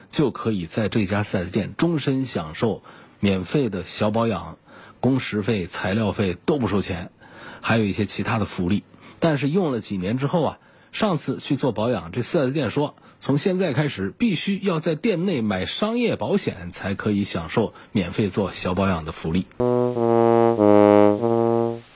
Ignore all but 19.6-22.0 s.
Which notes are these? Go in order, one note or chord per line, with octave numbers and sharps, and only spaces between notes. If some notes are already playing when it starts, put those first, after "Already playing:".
Already playing: B2
A#2
G#2
A#2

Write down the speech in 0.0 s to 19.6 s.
就可以在这家 4S 店终身享受 免费的小保养。工时费、材料费都不收钱，还有一些其他的福利。但是用了几年之后啊，上次去做保养，这 4S 店说，从现在开始必须要在店内买商业保险才可以享受免费做小保养的福利。